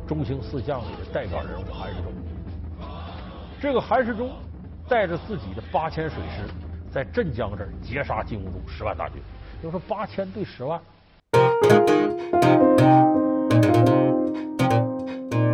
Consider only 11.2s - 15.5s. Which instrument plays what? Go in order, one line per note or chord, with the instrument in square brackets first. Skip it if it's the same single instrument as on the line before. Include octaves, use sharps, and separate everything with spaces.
[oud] C3 F3 [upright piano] A#4
[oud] F3 [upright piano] G#4
[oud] D#3 G#3 [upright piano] F4
[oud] D#3 G#3
[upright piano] F4
[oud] C3 F3 [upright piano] D#4
[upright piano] C4
[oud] C3 [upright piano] D#4
[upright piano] C4
[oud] A#2 [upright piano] D#4
[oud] G#2
[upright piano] F4
[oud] A#2
[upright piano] C4
[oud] C3 [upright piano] D#4
[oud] C3 F3 [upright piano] C4
[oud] A#2
[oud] A#2 [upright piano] D#4